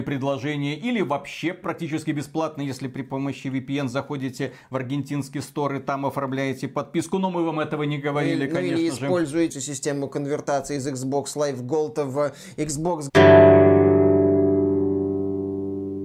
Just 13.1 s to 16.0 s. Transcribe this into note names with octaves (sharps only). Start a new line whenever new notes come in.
G2 D3 E3 F#3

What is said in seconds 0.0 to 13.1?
предложения, или вообще практически бесплатно, если при помощи VPN заходите в аргентинский стор и там оформляете подписку, но мы вам этого не говорили, ну, конечно ну, или используете систему конвертации из Xbox Live Gold в Xbox